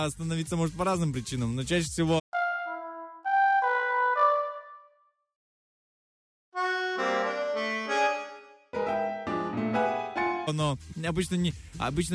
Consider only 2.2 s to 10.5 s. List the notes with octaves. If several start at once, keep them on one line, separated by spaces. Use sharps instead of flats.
F5
E4
G5
B4
D5
F#4
G3 A#3 C4
D4
A3
C#4 D4 G#4
G#3 A#4 B4
E5 G5
F3 G#3 D4 D5
A#2 A3
G4 G#4 B4 E5 F#5 G#5
F4 F#5 G#5 C6 A6 C#7